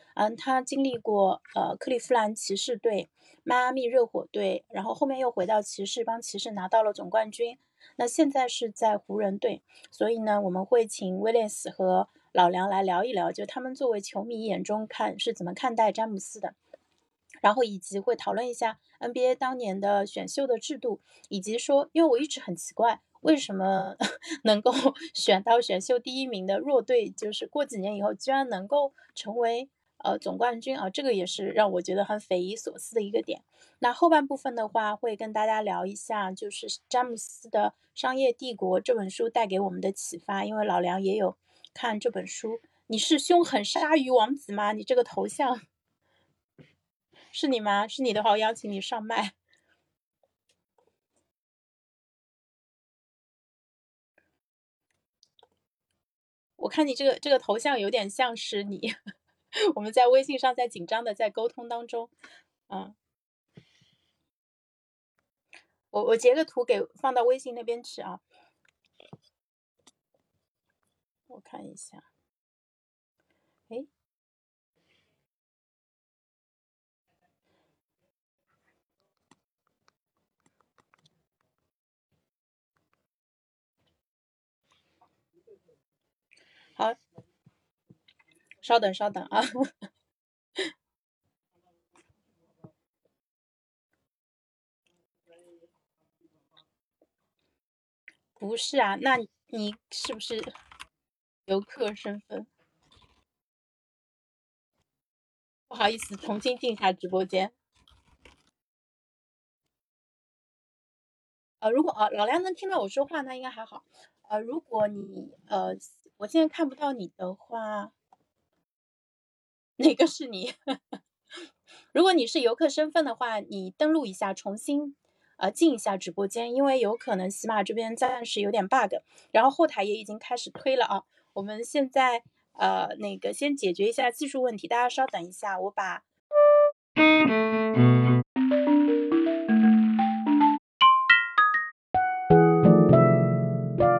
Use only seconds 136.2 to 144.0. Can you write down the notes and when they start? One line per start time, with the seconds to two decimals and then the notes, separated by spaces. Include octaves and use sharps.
136.34 D5
136.97 D#4
137.29 A3
137.75 B2
138.36 C4
138.51 D5
138.67 D4
138.88 A#4
139.12 E4
139.26 E5
139.49 A3
139.63 A3
139.99 G5
140.27 D4
140.41 A5
140.81 C6 D7 F#7
141.10 F6 A#6 B6 E7 G7
141.38 D#6 G#6
141.54 A#6
141.95 F#5
142.30 E3 G#4 F#5
142.63 D#3 F3 A3 D5
142.89 C3 E5
143.78 F4 D5 F5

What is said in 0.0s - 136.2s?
嗯，他经历过呃克利夫兰骑士队、迈阿密热火队，然后后面又回到骑士，帮骑士拿到了总冠军。那现在是在湖人队，所以呢，我们会请威廉斯和老梁来聊一聊，就他们作为球迷眼中看是怎么看待詹姆斯的。然后以及会讨论一下 NBA 当年的选秀的制度，以及说，因为我一直很奇怪。为什么能够选到选秀第一名的弱队，就是过几年以后居然能够成为呃总冠军啊？这个也是让我觉得很匪夷所思的一个点。那后半部分的话，会跟大家聊一下，就是詹姆斯的《商业帝国》这本书带给我们的启发。因为老梁也有看这本书。你是凶狠鲨鱼王子吗？你这个头像是你吗？是你的话，我邀请你上麦。我看你这个这个头像有点像是你，我们在微信上在紧张的在沟通当中，嗯，我我截个图给放到微信那边去啊，我看一下，哎。好，稍等稍等啊，不是啊，那你是不是游客身份？不好意思，重新进一下直播间。呃，如果呃老梁能听到我说话，那应该还好。呃，如果你呃。我现在看不到你的话，哪个是你？如果你是游客身份的话，你登录一下，重新 呃进一下直播间，因为有可能喜马这边暂时有点 bug，然后后台也已经开始推了啊。我们现在呃那个先解决一下技术问题，大家稍等一下，我把。